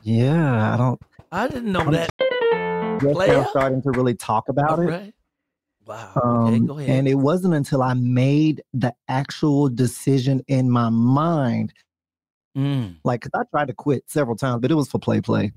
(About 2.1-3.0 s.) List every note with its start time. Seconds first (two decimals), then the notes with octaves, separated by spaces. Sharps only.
2.21 C5
2.31 B4
2.41 A#4
2.52 F2 A4
2.82 A3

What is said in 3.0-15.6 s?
Just starting to really talk about All it. Right. Wow. Okay, um, go ahead. And it wasn't until I made the actual decision in my mind. Mm. Like, cause I tried to quit several times, but it was for play, play.